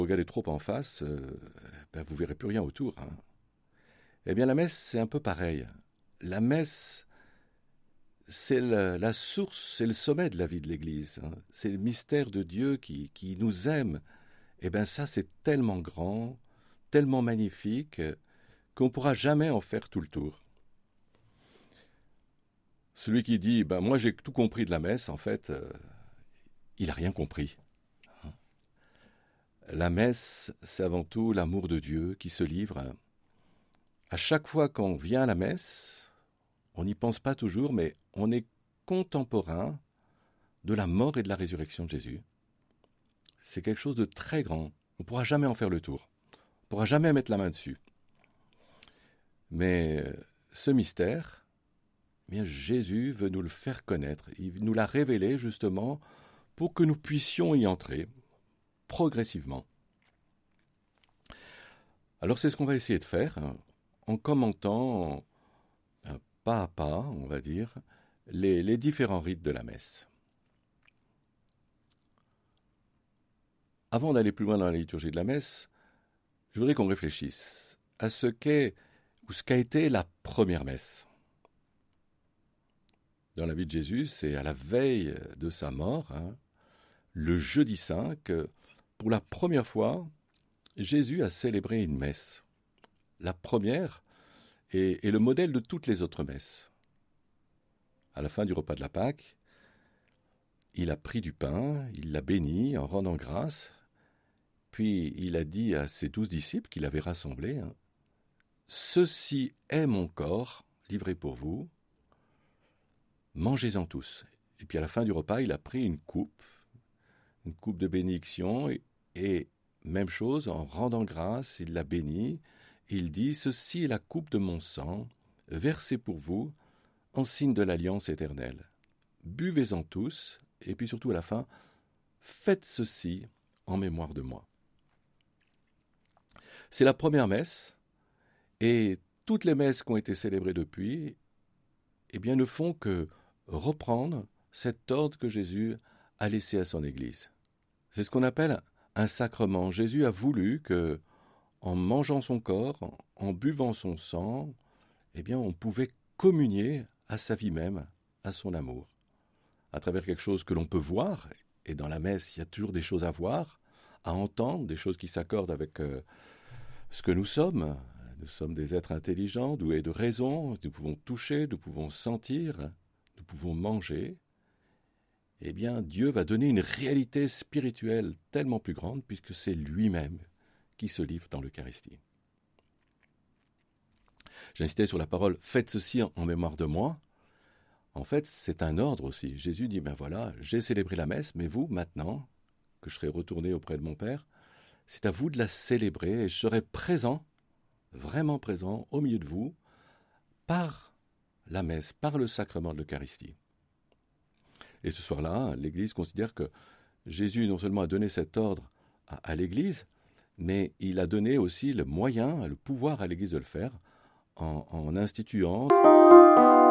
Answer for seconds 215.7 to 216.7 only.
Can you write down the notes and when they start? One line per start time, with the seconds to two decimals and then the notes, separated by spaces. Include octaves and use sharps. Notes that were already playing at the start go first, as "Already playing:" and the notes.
Already playing: F4 G4
215.84 D#4
216.11 F4
216.37 B3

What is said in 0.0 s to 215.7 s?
regardez trop en face, euh, ben, vous verrez plus rien autour. Hein. Eh bien, la messe, c'est un peu pareil. La messe, c'est la, source, c'est le sommet de la vie de l'Église. Hein. C'est le mystère de Dieu qui, qui nous aime. Eh bien, ça, c'est tellement grand, tellement magnifique, qu'on ne pourra jamais en faire tout le tour. Celui qui dit, ben moi j'ai tout compris de la messe, en fait, euh, il n'a rien compris. Hein. La messe, c'est avant tout l'amour de Dieu qui se livre à chaque fois qu'on vient à la messe, on n'y pense pas toujours, mais on est contemporain de la mort et de la résurrection de Jésus. C'est quelque chose de très grand. On ne pourra jamais en faire le tour. On ne pourra jamais mettre la main dessus. Mais euh, ce mystère, bien Jésus veut nous le faire connaître. Il nous l'a révélé justement pour que nous puissions y entrer progressivement. Alors c'est ce qu'on va essayer de faire en commentant pas à pas, on va dire, les, différents rites de la messe. Avant d'aller plus loin dans la liturgie de la messe, je voudrais qu'on réfléchisse à ce qu'est ou ce qu'a été la première messe. Dans la vie de Jésus, c'est à la veille de sa mort, hein, le jeudi saint, que pour la première fois, Jésus a célébré une messe la première est, le modèle de toutes les autres messes. À la fin du repas de la Pâque, il a pris du pain, il l'a béni en rendant grâce, puis il a dit à ses douze disciples qu'il avait rassemblés hein, Ceci est mon corps, livré pour vous, mangez-en tous. Et puis à la fin du repas, il a pris une coupe, une coupe de bénédiction, et, même chose, en rendant grâce, il l'a béni, il dit Ceci est la coupe de mon sang, versée pour vous, en signe de l'alliance éternelle. Buvez-en tous, et puis surtout à la fin, faites ceci en mémoire de moi. C'est la première messe, et toutes les messes qui ont été célébrées depuis, eh ne font que reprendre cet ordre que Jésus a laissé à son Église. C'est ce qu'on appelle un sacrement. Jésus a voulu que en mangeant son corps, en buvant son sang, eh bien, on pouvait communier à sa vie même, à son amour, à travers quelque chose que l'on peut voir, et dans la messe, il y a toujours des choses à voir, à entendre, des choses qui s'accordent avec euh, ce que nous sommes. Nous sommes des êtres intelligents, doués de raison, nous pouvons toucher, nous pouvons sentir, nous pouvons manger. eh bien Dieu va donner une réalité spirituelle tellement plus grande puisque c'est lui-même qui se livre dans l'Eucharistie. J'insistais sur la parole Faites ceci en mémoire de moi. En fait, c'est un ordre aussi. Jésus dit Ben voilà, j'ai célébré la messe, mais vous, maintenant, que je serai retourné auprès de mon Père, c'est à vous de la célébrer et je serai présent, vraiment présent, au milieu de vous, par la messe, par le sacrement de l'Eucharistie. Et ce soir-là, l'Église considère que Jésus non seulement a donné cet ordre à, l'Église, mais il a donné aussi le moyen, le pouvoir à l'Église de le faire en, instituant